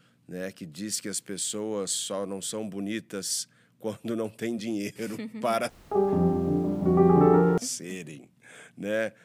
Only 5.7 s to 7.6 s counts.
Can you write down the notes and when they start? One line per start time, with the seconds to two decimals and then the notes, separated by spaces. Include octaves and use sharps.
5.91 G#4
5.95 G3 G4
6.12 F2
6.29 F2
6.47 D3
6.64 G3
6.82 F2 F#4
6.97 F2 G4
7.09 G#4
7.15 D3
7.21 A4
7.33 F3 A#4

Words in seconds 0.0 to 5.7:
né, que diz que as pessoas só não são bonitas quando não têm dinheiro para